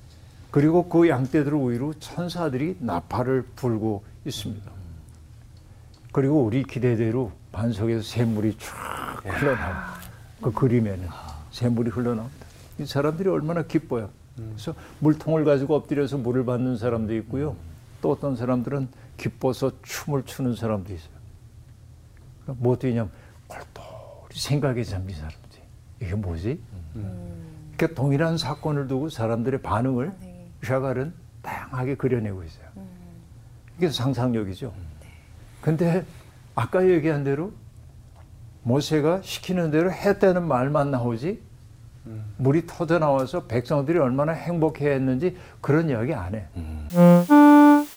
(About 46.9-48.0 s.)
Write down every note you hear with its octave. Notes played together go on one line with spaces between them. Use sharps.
F3
D4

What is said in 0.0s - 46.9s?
그리고 그 양떼들 위로 천사들이 나팔을 불고 있습니다. 그리고 우리 기대대로 반석에서 샘물이 쫙 흘러나와. 그 그림에는 샘물이 흘러나옵니다. 이 사람들이 얼마나 기뻐요. 그래서 물통을 가지고 엎드려서 물을 받는 사람도 있고요. 또 어떤 사람들은 기뻐서 춤을 추는 사람도 있어요. 뭐 뛰냐면 골똘히 생각에 잠긴 사람들. 이게 뭐지? 그러니까 동일한 사건을 두고 사람들의 반응을 샤갈은 다양하게 그려내고 있어요. 이게 상상력이죠. 근데 아까 얘기한 대로 모세가 시키는 대로 했다는 말만 나오지 물이 터져 나와서 백성들이 얼마나 행복해 했는지 그런 이야기 안 해.